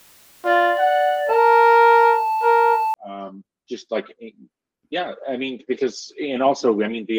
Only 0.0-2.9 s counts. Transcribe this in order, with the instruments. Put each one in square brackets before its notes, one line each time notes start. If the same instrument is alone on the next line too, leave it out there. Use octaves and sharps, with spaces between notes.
[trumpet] F4 [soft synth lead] D5
[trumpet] F#5
[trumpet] A#4 [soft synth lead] A5
[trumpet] A#4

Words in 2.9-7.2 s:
um, just like yeah, I mean because and also I mean the